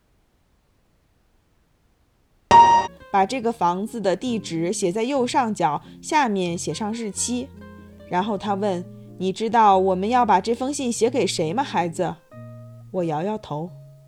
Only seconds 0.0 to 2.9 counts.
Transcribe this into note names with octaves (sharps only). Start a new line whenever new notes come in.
A#5